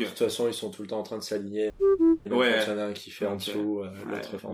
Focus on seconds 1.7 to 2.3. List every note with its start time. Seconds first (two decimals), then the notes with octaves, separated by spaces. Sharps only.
1.80 G4
1.99 E4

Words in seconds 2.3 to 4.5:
Même Ouais. quand il y en a un qui fait en dessous, euh, Ouais, l'autre fait en